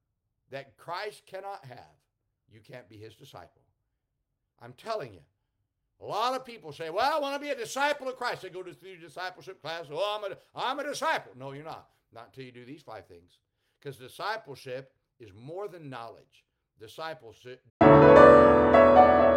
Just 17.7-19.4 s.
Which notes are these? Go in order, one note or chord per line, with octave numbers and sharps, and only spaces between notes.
E1 D2 D3 A3 C#5 E5
B4
C#5
B4 D5
C#5 E5
D5 F#5
C#5 E5